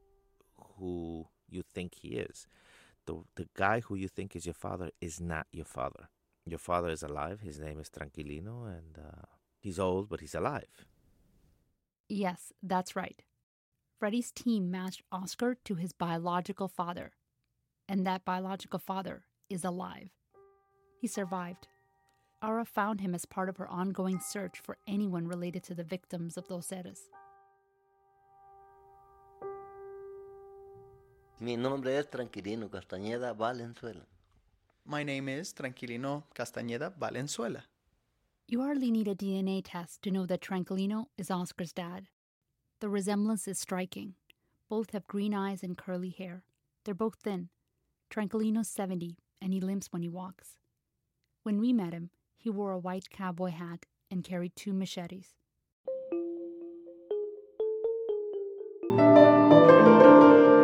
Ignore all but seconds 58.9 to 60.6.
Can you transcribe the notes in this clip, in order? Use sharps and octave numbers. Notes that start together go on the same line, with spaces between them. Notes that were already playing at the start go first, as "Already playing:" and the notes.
Already playing: A#2 G3 A5
D4 E5
D5
D4
E3 D5
C5
A3
A#4
C5
D4 A#4
A#4
D4